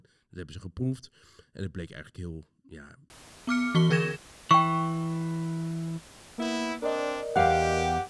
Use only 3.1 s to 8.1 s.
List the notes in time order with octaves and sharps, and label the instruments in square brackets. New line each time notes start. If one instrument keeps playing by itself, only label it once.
[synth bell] B3 D6 F6 C#7
E3 F#4 C#6 G7
D3 G#4 A#4 G#6 A#6 E7
[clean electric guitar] E3 [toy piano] G5 C#6
[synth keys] A#3 [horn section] B3 E4
[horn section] C4 D4 [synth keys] A#4 D5 D#5
[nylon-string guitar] E2 F5 [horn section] G4 [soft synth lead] F#5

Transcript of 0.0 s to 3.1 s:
Dat hebben ze geproefd. En het bleek eigenlijk heel, ja,